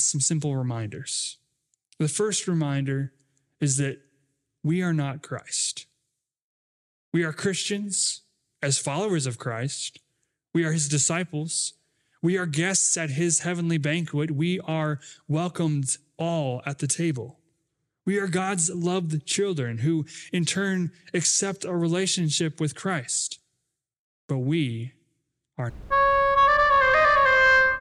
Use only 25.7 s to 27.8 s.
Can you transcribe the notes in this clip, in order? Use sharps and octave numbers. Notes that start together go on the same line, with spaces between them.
C#5
C#5
D5
D5
C#5
C5
D#5
D5
C#5
C5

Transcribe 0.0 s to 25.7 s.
some simple reminders. The first reminder is that we are not Christ. We are Christians as followers of Christ. We are his disciples. We are guests at his heavenly banquet. We are welcomed all at the table. We are God's loved children who, in turn, accept a relationship with Christ but we are